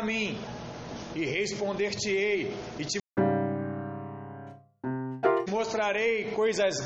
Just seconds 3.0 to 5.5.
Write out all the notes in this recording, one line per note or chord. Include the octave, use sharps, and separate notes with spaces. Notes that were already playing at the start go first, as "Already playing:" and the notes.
G#2 C#3 G3
C3
F4 G4 A#4 E5 F5 G5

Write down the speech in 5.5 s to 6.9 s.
mostrarei coisas